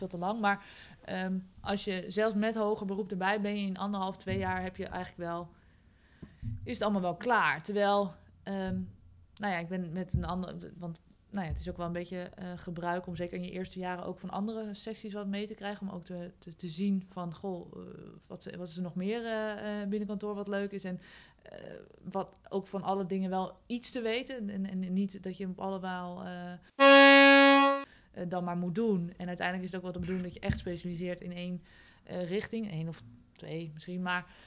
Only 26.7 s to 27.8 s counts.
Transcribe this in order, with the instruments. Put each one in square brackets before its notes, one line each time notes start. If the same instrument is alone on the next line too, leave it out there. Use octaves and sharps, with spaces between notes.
[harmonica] C#4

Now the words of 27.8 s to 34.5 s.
dan maar moet doen. En uiteindelijk is het ook wel de bedoeling dat je echt specialiseert in één richting. één of twee misschien. Maar